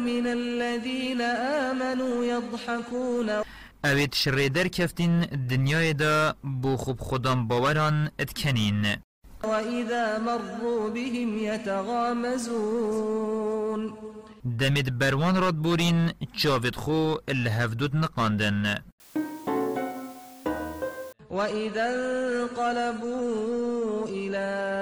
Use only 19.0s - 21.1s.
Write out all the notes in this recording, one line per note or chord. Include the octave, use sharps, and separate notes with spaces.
D#4
B1 A3 C#4 F#4 A4 C6
C4 F#5
D#2 D#4 B4
C5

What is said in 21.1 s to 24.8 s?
وإذا انقلبوا إلى